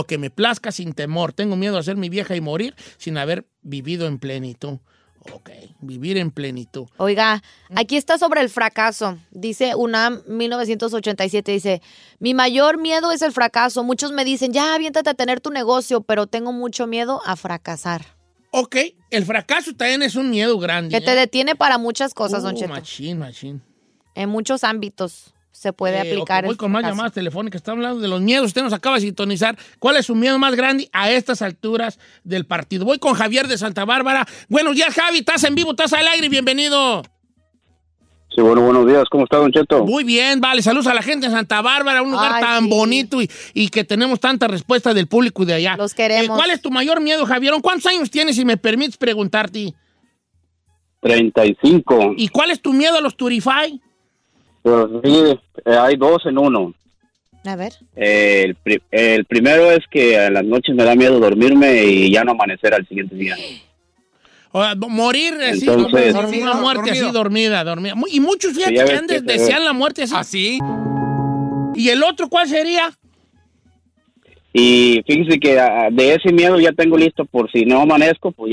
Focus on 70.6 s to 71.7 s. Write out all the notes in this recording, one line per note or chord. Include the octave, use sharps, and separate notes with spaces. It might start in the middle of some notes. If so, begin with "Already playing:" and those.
Already playing: C#3 G#5
A3
G#5
C#3
G#5
C#3
C#3
C#3
C#3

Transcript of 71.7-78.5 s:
¿Ah? ¿Y el otro cuál sería? Y fíjense que ah, de ese miedo ya tengo listo por si no amanezco, pues